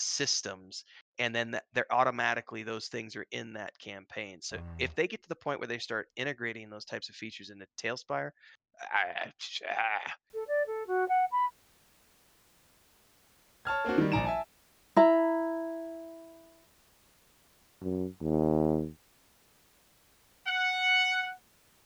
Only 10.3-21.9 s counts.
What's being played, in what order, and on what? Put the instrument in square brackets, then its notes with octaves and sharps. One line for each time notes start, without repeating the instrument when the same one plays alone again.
[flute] A4
D5
A4
F#4
F#5
B5
[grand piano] C#5 A5 F6 G#6
A#3 C4 D4 F#4
D#3 G3
A#1 D5 G#5 A#5 D7 E7
E5 G#5 A5
[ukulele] E4 A#5
[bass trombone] F#2
D#2
[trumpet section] F#5